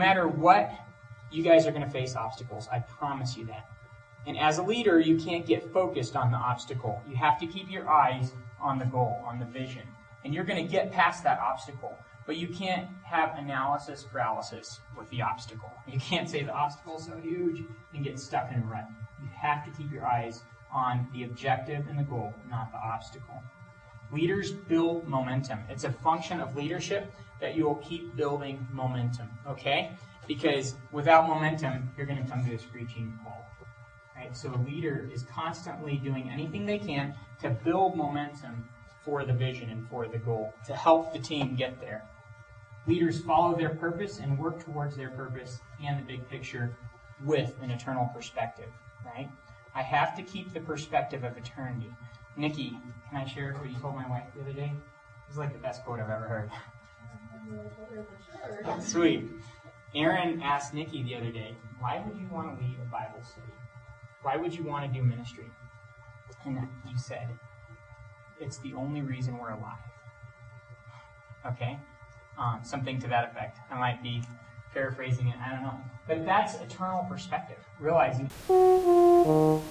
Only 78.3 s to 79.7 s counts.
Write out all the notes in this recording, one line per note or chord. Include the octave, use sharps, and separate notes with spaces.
F#4
F4
D#3